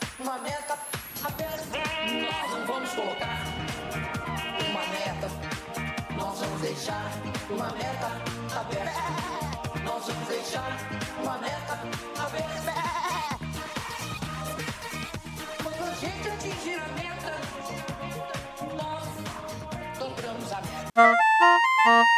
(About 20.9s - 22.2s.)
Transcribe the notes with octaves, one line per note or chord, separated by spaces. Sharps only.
A#3 F5
E5
F5
A5
F4 A#5
C6
A5
A#3 A#5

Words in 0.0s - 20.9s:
uma meta aberta. Nós não vamos colocar uma meta, nós vamos deixar uma meta aberta. Nós vamos deixar uma meta aberta.